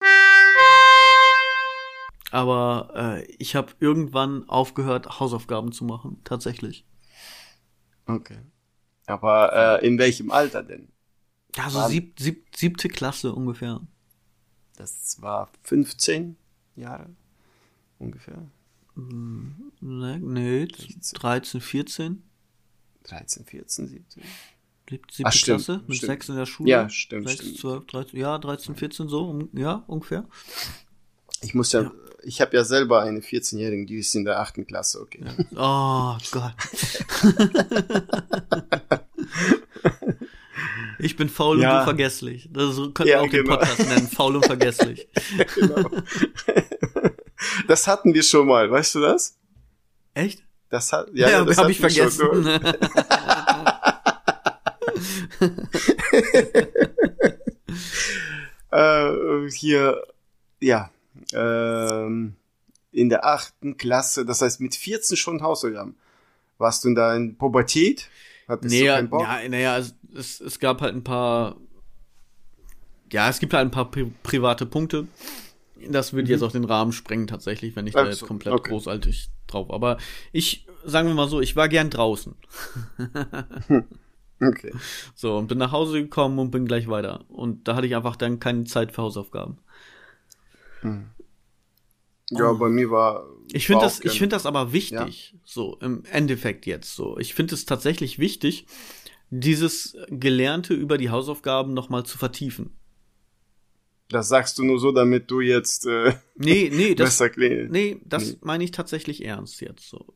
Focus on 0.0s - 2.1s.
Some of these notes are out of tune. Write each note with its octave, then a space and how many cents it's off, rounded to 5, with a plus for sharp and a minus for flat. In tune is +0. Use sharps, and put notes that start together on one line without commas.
G4 -10
C5 +5